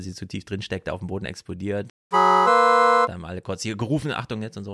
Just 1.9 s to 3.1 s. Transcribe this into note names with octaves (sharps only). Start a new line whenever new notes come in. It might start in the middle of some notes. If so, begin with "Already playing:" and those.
F#3 G#4 B5
A#3 B4 C6 E6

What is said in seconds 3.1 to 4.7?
Dann haben alle kurz hier gerufen, Achtung jetzt und so.